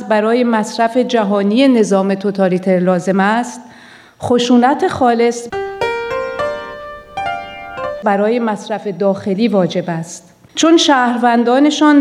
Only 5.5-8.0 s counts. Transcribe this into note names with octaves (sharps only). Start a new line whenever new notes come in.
G4
A#4
C5
D5
G5
F5
C5
D5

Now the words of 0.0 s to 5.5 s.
برای مصرف جهانی نظام توتالیتر لازم است، خشونت خالص